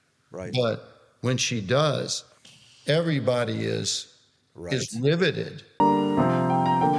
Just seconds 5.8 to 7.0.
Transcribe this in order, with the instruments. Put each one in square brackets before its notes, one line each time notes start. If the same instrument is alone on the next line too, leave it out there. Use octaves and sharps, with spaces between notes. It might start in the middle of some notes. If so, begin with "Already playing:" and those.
Already playing: [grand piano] D3 G3 A#3 D4 A#5
C3 F3 C4
G5
A#5
D3 A#3 G5